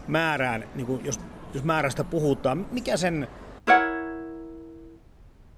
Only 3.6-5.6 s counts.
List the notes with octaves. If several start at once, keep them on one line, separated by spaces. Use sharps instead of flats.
E4 A#4 C#5 F#5